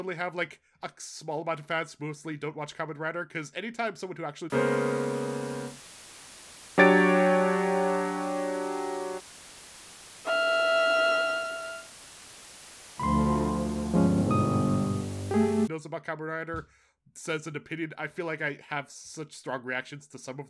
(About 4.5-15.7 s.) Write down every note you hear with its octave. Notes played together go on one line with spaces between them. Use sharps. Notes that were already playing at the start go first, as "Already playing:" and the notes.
C#3 G#3 A#3 B3 A#4 C5
F#3 D4 G4 C#5 A6 D7
E5 F6
D2 F3 B5 C6
G1 F3 G#3 C#4
G#2 B2 D#6
A3 G4 G#4